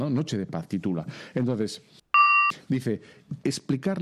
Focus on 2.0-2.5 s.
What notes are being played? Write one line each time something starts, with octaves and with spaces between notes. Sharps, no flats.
D6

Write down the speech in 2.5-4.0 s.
dice, explicar